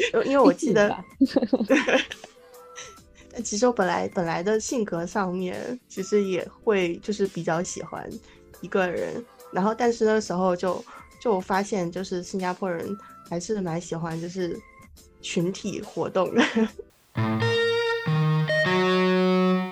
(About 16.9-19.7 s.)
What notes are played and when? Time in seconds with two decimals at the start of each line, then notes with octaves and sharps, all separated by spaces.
17.17 A2
17.42 A#4
18.07 D#3
18.49 D#5
18.66 F#3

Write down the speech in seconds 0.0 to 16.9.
因为我记得，但其实我本来本来的性格上面其实也会就是比较喜欢一个人，然后但是那时候就。就我发现，就是新加坡人还是蛮喜欢就是群体活动的，